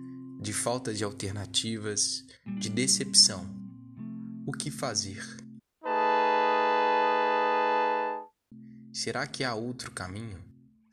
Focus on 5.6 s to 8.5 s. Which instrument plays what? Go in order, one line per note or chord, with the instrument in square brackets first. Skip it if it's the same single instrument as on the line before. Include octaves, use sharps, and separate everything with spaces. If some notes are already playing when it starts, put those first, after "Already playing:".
[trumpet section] A3 D#4 G#4 B4 A5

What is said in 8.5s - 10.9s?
Será que há outro caminho?